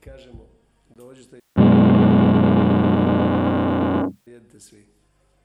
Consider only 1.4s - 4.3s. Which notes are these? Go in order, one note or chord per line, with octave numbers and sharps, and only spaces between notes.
F#2 B2 G#3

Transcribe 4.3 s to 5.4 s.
i jedite svi